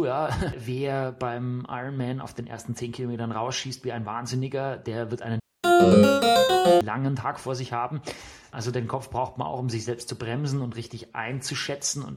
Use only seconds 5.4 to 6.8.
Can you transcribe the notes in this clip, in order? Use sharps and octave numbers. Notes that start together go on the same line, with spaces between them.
F4
F#2
G#2
C#4
A#3
C5
F#4
F3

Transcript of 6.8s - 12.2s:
langen Tag vor sich haben. Also den Kopf braucht man auch, um sich selbst zu bremsen und richtig einzuschätzen und